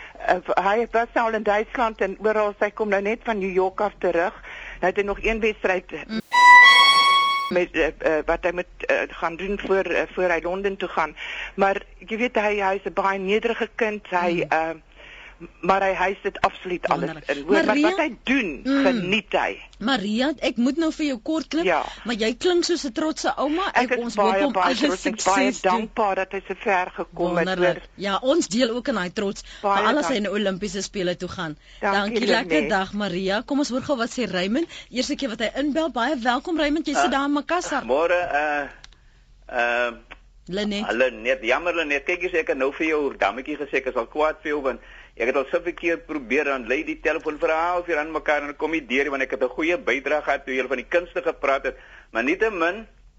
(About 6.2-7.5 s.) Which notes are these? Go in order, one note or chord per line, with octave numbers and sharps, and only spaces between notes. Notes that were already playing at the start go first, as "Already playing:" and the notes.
B5
C#6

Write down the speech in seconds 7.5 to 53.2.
met uh, uh, wat hy moet uh, gaan doen voor uh, voor hy Londen toe gaan. Maar jy weet hy hy's 'n baie nederige kind. Hy mm. uh, maar hy hy sit absoluut alles in. Hoor Maria, wat hy doen, mm, geniet hy. Maria, ek moet nou vir jou kort klip, ja. maar jy klink soos 'n trotse ouma. Ek, ek ons baie, baie trots, ek baie dankbaar dat hy so ver gekom het. Ja, ons deel ook in daai trots vir alles hy in Olimpiese spele toe gaan. Dankie, Dankie lekker nee. dag Maria. Kom ons hoor gou wat sê Raymond. Eerste keer wat hy inbel. Baie welkom Raymond. Jy uh, sit daar in Makassar. Môre uh uh Lenet. Hulle net jammer Lenet, kyk eens ek het nou vir jou dammetjie gesê ek is al kwaad vir jou want ek het al soveel keer probeer dan lê die telefoon vir 'n halfuur aan mekaar en kom die deur want ek het 'n goeie bydrae gehad toe jy van die kunste gepraat het. Maar nietemin